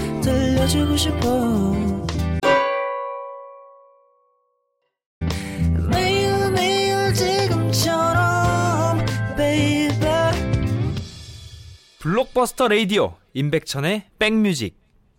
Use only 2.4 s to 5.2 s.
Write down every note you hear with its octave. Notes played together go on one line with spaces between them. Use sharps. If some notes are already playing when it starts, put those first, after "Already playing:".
G4 B4 C#5